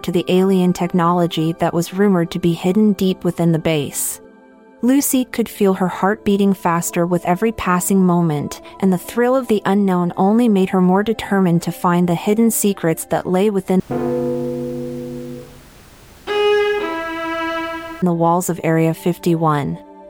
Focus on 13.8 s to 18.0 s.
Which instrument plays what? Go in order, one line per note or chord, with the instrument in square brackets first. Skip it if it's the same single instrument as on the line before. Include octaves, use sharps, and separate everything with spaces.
[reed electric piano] C#3 B3 F4 A4 B4
[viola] G#4
E4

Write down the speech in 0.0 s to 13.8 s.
to the alien technology that was rumored to be hidden deep within the base. Lucy could feel her heart beating faster with every passing moment, and the thrill of the unknown only made her more determined to find the hidden secrets that lay within